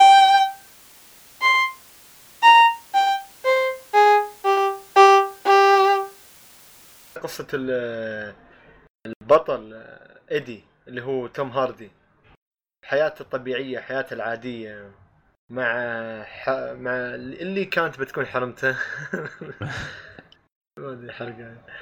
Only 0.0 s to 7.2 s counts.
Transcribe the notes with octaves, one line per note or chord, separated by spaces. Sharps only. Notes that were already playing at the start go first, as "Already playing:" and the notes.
Already playing: G5
C6
A#5
G5
C5
G#4
G4
G4
G4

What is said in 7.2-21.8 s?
قصة ال- البطل آه، إيدي اللي هو توم هاردي. حياته الطبيعية حياته العادية مع ح... مع اللي كانت بتكون حرمته. ما أدري حرقة